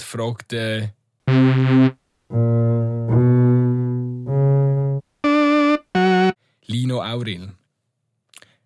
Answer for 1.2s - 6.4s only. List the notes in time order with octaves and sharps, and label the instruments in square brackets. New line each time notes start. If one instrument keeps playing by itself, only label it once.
[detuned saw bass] C3
[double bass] A#2
B2
C#3
[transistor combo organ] D4
F#3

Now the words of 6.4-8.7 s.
Lino Auril.